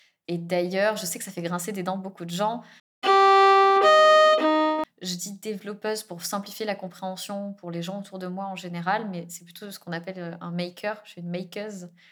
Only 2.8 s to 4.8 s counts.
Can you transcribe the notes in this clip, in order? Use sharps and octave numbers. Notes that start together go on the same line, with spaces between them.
G4
D#5
D#4